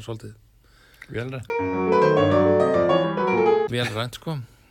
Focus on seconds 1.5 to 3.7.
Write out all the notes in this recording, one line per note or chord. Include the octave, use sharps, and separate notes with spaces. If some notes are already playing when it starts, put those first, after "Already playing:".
Already playing: A#4
F#2
F#3
A3
B4
D#3 C5
G2 C#5
F#3 D5
A3
C3 D#5
F2 D5
E3 C#5
G3
F#3 B4
A#4
A#2
A4
A3 G#4